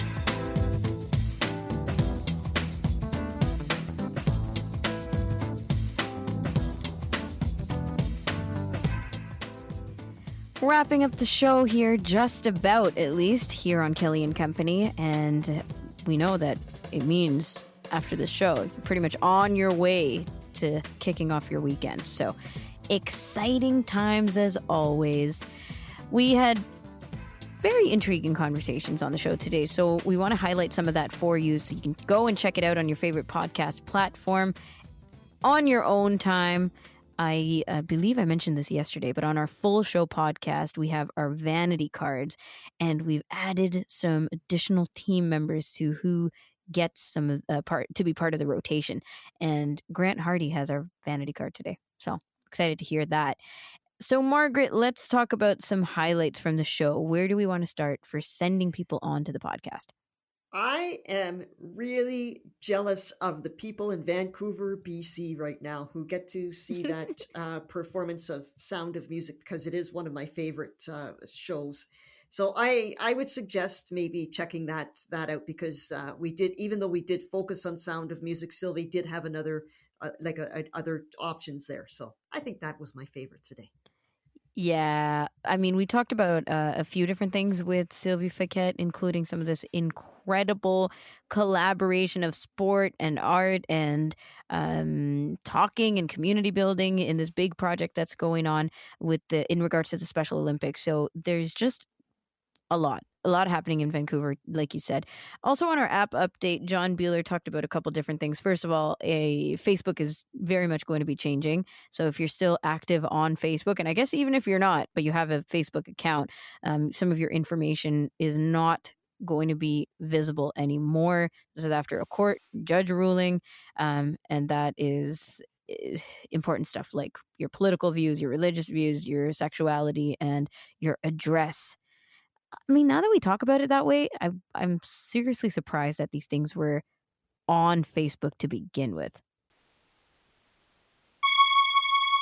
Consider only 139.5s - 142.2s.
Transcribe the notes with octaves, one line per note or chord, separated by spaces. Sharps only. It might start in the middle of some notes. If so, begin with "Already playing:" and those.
C#6